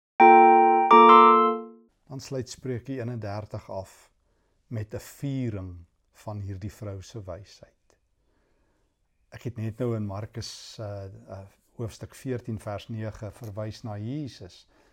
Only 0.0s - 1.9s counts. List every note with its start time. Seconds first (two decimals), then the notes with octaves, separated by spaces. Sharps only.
0.20 A#3 F4 A4 G5 A#5
0.91 A#3 F4 A4 A#5 D6
1.09 C6 E6